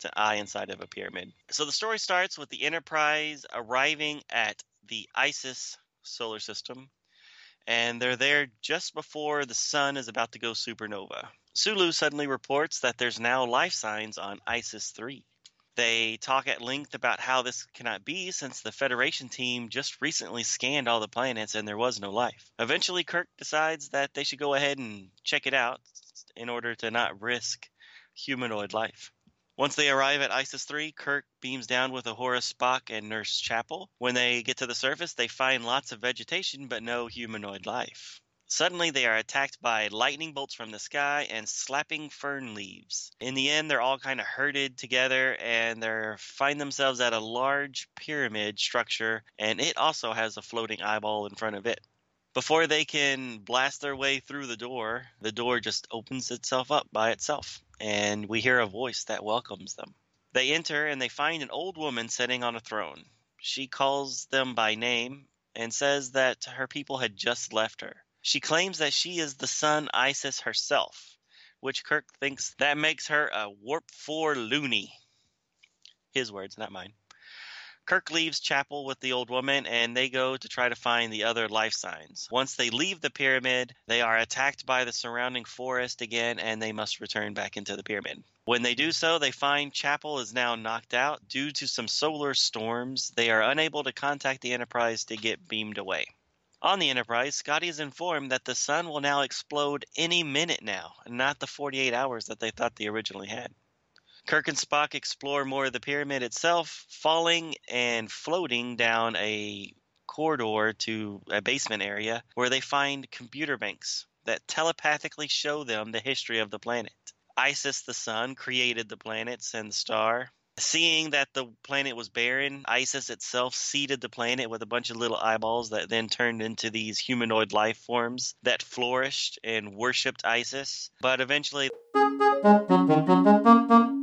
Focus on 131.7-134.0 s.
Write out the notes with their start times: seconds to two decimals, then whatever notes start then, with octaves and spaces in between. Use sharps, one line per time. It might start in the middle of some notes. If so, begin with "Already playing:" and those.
Already playing: A#4
131.95 C#4 G#4
132.20 G#4
132.32 C#5
132.44 G#3
132.70 F#3 C#4
132.89 D#3
133.07 F#3 C#4
133.25 G#3
133.45 A#3 C#4
133.70 A#3
133.82 C#4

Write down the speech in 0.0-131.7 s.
an eye inside of a pyramid. So the story starts with the Enterprise arriving at the Isis solar system and they're there just before the sun is about to go supernova. Sulu suddenly reports that there's now life signs on ISIS 3. They talk at length about how this cannot be since the Federation team just recently scanned all the planets and there was no life. Eventually, Kirk decides that they should go ahead and check it out in order to not risk humanoid life. Once they arrive at ISIS 3, Kirk beams down with Uhura Spock and Nurse Chapel. When they get to the surface, they find lots of vegetation but no humanoid life. Suddenly, they are attacked by lightning bolts from the sky and slapping fern leaves. In the end, they're all kind of herded together and they find themselves at a large pyramid structure, and it also has a floating eyeball in front of it. Before they can blast their way through the door, the door just opens itself up by itself, and we hear a voice that welcomes them. They enter and they find an old woman sitting on a throne. She calls them by name and says that her people had just left her. She claims that she is the sun Isis herself, which Kirk thinks that makes her a Warp 4 loony. His words, not mine. Kirk leaves chapel with the old woman and they go to try to find the other life signs. Once they leave the pyramid, they are attacked by the surrounding forest again and they must return back into the pyramid. When they do so, they find Chapel is now knocked out due to some solar storms. They are unable to contact the Enterprise to get beamed away. On the Enterprise, Scotty is informed that the sun will now explode any minute now, not the 48 hours that they thought they originally had. Kirk and Spock explore more of the pyramid itself, falling and floating down a corridor to a basement area where they find computer banks that telepathically show them the history of the planet. Isis, the sun, created the planets and the star. Seeing that the planet was barren, Isis itself seeded the planet with a bunch of little eyeballs that then turned into these humanoid life forms that flourished and worshipped Isis. But eventually